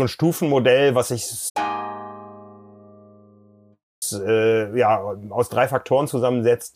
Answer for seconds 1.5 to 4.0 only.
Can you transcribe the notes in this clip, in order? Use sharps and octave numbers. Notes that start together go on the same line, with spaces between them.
G#2 A#3 G4 D#5 G#5 A#5